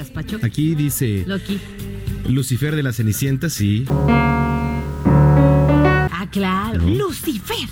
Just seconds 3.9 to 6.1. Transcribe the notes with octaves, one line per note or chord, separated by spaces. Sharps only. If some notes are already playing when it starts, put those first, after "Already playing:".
Already playing: D2 C#3 F#3
A#3
D2 D3 F#3
C#4
D4
F#4